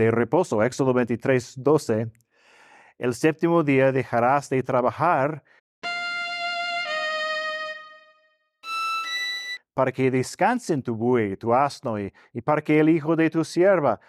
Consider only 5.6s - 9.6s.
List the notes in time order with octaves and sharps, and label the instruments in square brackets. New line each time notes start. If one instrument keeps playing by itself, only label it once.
[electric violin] F5
D#5
[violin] E6
B6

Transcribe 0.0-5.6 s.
de reposo. Éxodo 23, 12. El séptimo día dejarás de trabajar